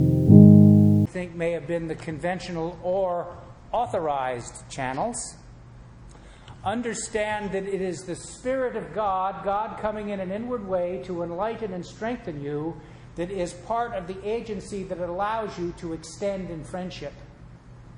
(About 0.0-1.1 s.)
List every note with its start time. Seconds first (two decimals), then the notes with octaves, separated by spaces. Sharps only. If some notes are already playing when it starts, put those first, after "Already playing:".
Already playing: F2 C3 D#3
0.28 G#2 D#3 G#3